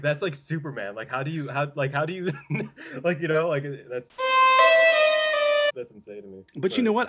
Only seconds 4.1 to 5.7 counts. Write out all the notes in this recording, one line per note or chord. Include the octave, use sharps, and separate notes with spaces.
C5
E5
D#5
D5